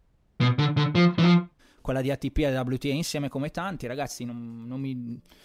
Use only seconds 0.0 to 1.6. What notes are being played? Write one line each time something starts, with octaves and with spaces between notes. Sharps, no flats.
B2
D3
D3
F3
E3
F3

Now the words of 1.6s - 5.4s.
quella di ATP e WTA insieme come tanti, ragazzi, non, non mi...